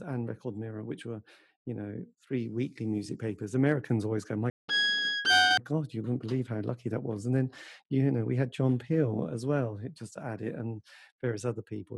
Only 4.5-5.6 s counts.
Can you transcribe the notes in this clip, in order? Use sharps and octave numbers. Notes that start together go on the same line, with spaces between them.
G#6
F#5 G6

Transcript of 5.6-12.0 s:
God, you wouldn't believe how lucky that was." And then you know we had John Peel as well, just to add it, and various other people